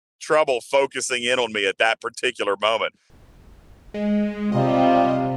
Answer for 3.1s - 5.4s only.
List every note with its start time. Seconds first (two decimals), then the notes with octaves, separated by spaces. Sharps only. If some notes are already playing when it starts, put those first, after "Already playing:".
3.94 G#3
4.52 C3 G3 F4 D#5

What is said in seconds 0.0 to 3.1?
trouble focusing in on me at that particular moment.